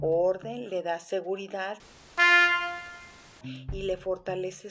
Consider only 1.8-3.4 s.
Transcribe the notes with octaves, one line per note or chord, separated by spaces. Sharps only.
F4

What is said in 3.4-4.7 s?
y le fortalece